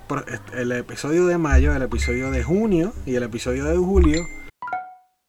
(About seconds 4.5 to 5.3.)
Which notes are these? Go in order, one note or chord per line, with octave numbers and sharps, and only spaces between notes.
B5
F6
F#5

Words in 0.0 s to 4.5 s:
el episodio de mayo, el episodio de junio y el episodio de julio.